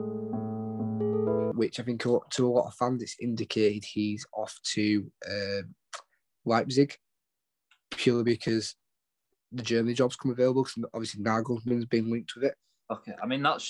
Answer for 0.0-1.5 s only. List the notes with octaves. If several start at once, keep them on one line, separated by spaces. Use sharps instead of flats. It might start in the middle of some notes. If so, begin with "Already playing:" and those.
Already playing: A2 G#3 A4
A2
A2
G#4
A4
E4 B4